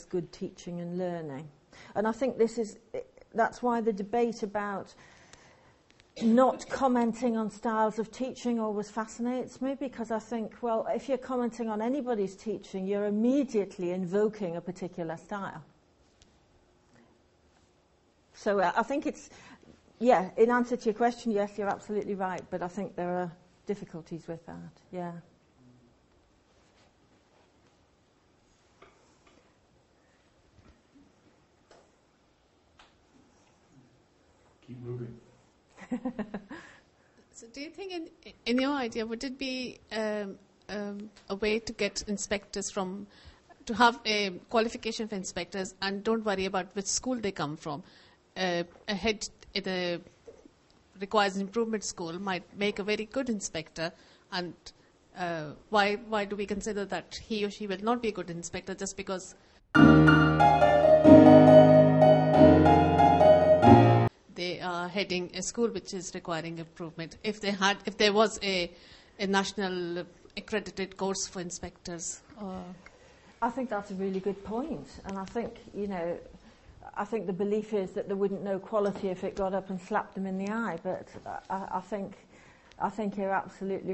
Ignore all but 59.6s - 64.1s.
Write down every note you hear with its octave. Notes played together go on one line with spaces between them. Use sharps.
D#2 D#3 D6 F6
D6 F6
F5 G#5
D5 F5
D#5
G#1 G#2 D#3 D#5
D#5 F#5
D#5 F#5
D#5
D#5 F#5
F1 F2 D#3 D#5 F#5
F5 G#5
F5 G#5
D#5 F#5
D#5
A#1 A#2 F5 G#5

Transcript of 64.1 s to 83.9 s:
they are heading a school which is requiring improvement? If they had, if there was a a national accredited course for inspectors? Or? I think that's a really good point, and I think you know, I think the belief is that they wouldn't know quality if it got up and slapped them in the eye. But I, I think, I think you're absolutely